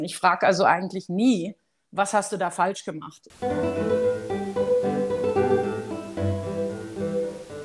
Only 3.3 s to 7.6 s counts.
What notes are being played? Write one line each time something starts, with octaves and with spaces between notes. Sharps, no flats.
B3
E2 D4
E4
E3 A3 B4
B4
A2
G3 G4
D2 B4
D3 G3 B3
E2 B4
A4
B2 A3 G4
G4
A2 A4
G3 E4
G2 E4
E3 G3
A2
E3 G3
D2
D3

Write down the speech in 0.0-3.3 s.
Ich frage also eigentlich nie, was hast du da falsch gemacht?